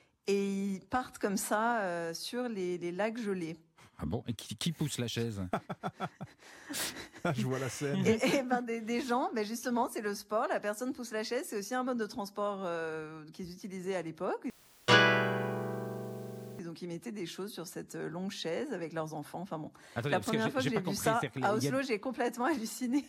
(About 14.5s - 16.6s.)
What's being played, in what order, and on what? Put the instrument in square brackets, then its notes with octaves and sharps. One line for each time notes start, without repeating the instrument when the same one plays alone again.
[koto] B2 G3 A3 E4 G#4 B4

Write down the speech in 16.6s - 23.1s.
Donc ils mettaient des choses sur cette euh, longue chaise avec leurs enfants. Enfin bon. la première fois que j'ai vu ça à Oslo, j'ai complètement halluciné.